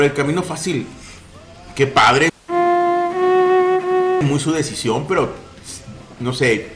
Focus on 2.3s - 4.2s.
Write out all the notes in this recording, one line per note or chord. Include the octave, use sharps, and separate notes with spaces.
F4
F#4
F#4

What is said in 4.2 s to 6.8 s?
muy su decisión, pero no sé,